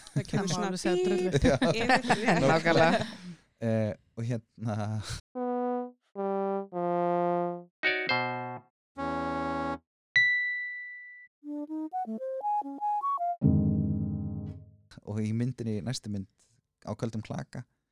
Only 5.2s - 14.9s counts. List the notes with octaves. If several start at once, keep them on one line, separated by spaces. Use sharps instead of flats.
B3
G3
F3
D#4 F#4 C#5 D5
B2 C5
E2 C#4
B6
D4
D#4
F#5
A3
C5
G#5
C#4
G#5
C#6
F5
F2 G#2 D3 D#3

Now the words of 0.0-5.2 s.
Það kemur svona alveg segja drullu. Já. Nákvæmlega. Uh, og hérna